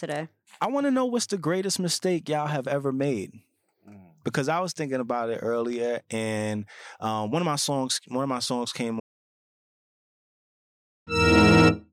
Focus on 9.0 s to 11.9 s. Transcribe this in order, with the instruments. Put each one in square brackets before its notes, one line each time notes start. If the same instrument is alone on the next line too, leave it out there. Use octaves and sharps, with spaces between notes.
[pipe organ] E2 G#2 A#4 E6